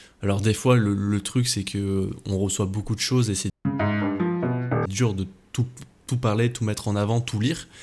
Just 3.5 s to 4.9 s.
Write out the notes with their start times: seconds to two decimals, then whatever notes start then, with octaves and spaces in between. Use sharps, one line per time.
3.65 C#3
3.79 G#2
4.02 G2
4.20 F3
4.43 B2
4.71 D#1